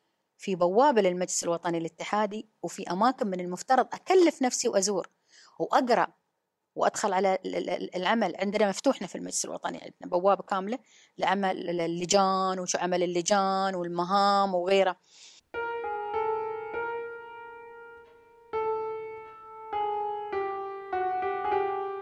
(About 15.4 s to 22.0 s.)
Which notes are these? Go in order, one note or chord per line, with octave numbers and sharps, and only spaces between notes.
A#4
G#4
A4
A#4
A4
G#4
G4
F#4
G4
G#4
G4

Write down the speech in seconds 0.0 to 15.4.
في بوابة للمجلس الوطني الاتحادي وفي أماكن من المفترض أكلف نفسي وأزور وأقرأ وأدخل على ال- ال- العمل. عندنا مفتوحنا في المجلس الوطني عندنا بوابة كاملة لعمل اللجان وشو عمل اللجان والمهام وغيره.